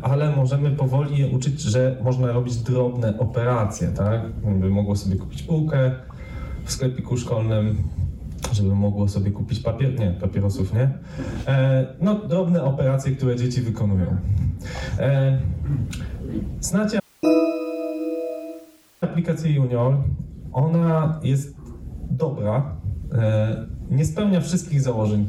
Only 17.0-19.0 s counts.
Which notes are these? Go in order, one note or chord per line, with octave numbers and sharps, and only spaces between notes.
D#4 E4 B4 D#5 E5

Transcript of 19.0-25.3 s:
aplikację Junior? Ona jest dobra, e, nie spełnia wszystkich założeń,